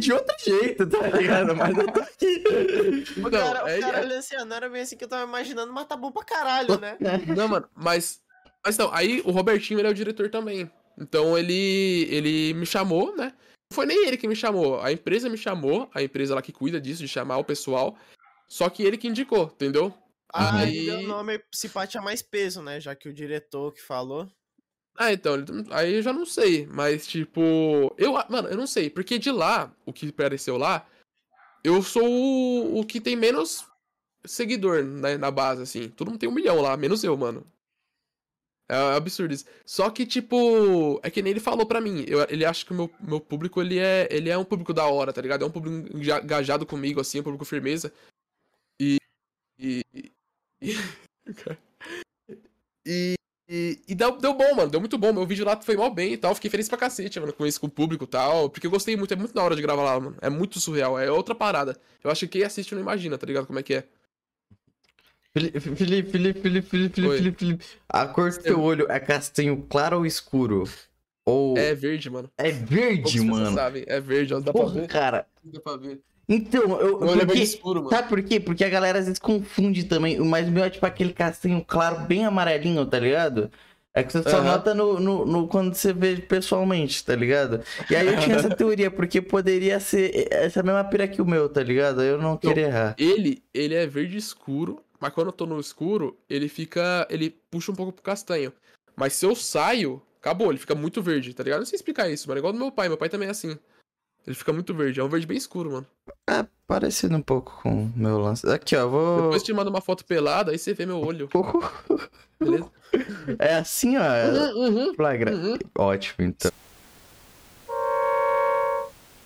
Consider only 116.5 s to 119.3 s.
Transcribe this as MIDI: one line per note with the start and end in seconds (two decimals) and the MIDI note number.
117.70 118.85 70
117.70 118.85 72
117.70 118.85 73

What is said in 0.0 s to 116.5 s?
de outro jeito, tá ligado? Mas eu tô aqui. O Não, cara, é- o cara é- olhando assim, não era bem assim que eu tava imaginando, mas tá bom pra caralho, né? Não, mano, mas. Mas então, aí o Robertinho ele é o diretor também. Então ele. ele me chamou, né? Foi nem ele que me chamou. A empresa me chamou, a empresa lá que cuida disso, de chamar o pessoal. Só que ele que indicou, entendeu? Ah, Aí- o nome se pá tinha mais peso, né? Já que o diretor que falou. Ah, então, aí eu já não sei, mas tipo, eu, mano, eu não sei, porque de lá, o que apareceu lá, eu sou o, o que tem menos seguidor né, na base, assim. Todo mundo tem um milhão lá, menos eu, mano. É absurdo isso. Só que, tipo, é que nem ele falou pra mim. eu- ele acha que o meu, meu público, ele é, ele é um público da hora, tá ligado? É um público enga- engajado comigo, assim, um público firmeza. E. E. E. e, e, deu, deu bom, mano. Deu muito bom. Meu vídeo lá foi mal bem e tal. Fiquei feliz pra cacete, mano, com isso, com o público e tal. Porque eu gostei muito. É muito da hora de gravar lá, mano. É muito surreal. É outra parada. Eu acho que quem assiste não imagina, tá ligado? Como é que é. Felipe, Felipe, Felipe, Felipe, Felipe, Oi. Felipe, Felipe. A cor do teu olho é castanho claro ou escuro? Ou É verde, mano. é verde, mano? sabem. É verde, ó. Dá pra Porra, ver. cara. Dá pra ver. Então, eu. O olho é bem Porque, escuro, mano. sabe por quê? Porque a galera às vezes confunde também. Mas o meu é tipo aquele castanho claro, bem amarelinho, tá ligado? É que você só Aham. nota no, no, no- quando você vê pessoalmente, tá ligado? E aí eu tinha essa teoria, porque poderia ser essa mesma pira que o meu, tá ligado? Eu não Então, queria errar. Ele, ele é verde escuro, mas quando eu tô no escuro, ele fica. Ele puxa um pouco pro castanho. Mas se eu saio, acabou, ele fica muito verde, tá ligado? Não sei explicar isso, mano. É igual do meu pai, meu pai também é assim. Ele fica muito verde, é um verde bem escuro, mano. É parecido um pouco com o meu lance. Aqui, ó, vou. Depois te mando uma foto pelada, aí você vê meu olho, beleza? É assim, ó. Uhum, uhum, Flagra. uhum. Ótimo, então.